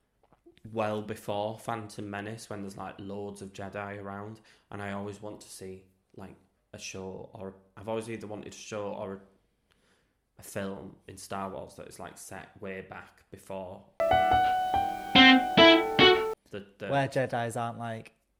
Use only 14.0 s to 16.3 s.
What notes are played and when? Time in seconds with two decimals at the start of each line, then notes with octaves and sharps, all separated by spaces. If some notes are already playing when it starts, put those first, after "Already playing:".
Already playing: D5 E5
14.11 F#5
14.31 F#5
14.74 G5
15.16 C4 F#5
15.58 E4 A4
16.00 F#4 A4